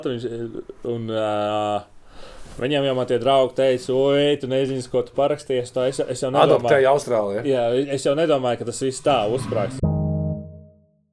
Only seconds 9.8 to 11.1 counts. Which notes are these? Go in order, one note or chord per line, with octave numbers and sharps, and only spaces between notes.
F2 D#3 G#3